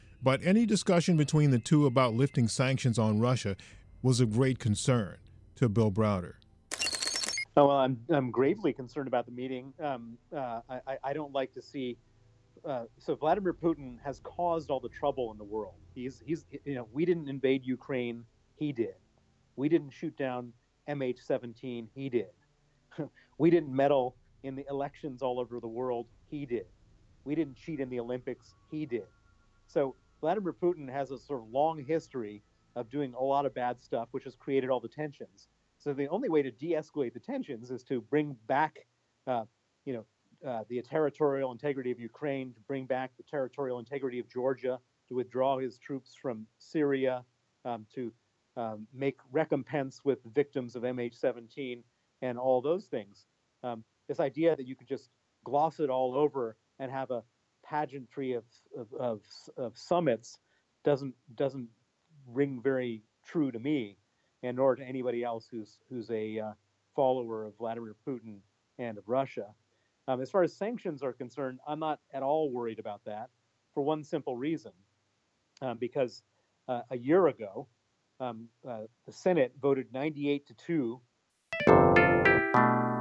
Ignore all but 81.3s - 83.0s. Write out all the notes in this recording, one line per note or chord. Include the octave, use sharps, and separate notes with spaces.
E5
D5
G1 F2 C3 A4 C5
F4 A4
E4 G4
B2 A3 D4